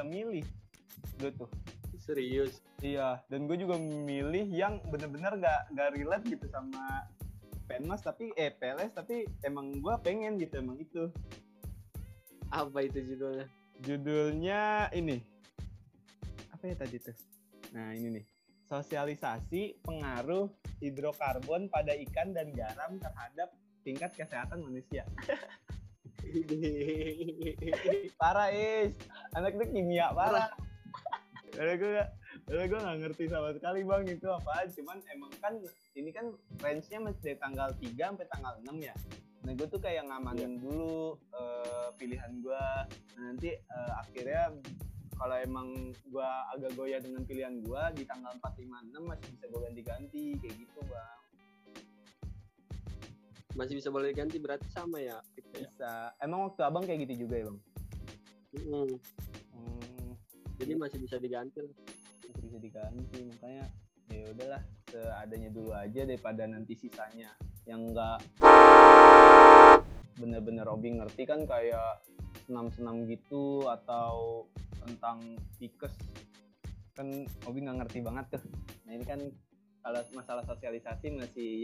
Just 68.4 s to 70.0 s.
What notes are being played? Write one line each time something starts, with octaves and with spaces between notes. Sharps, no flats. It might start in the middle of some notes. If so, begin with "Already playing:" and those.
C#4 D#4 F4 G4 A4 A#4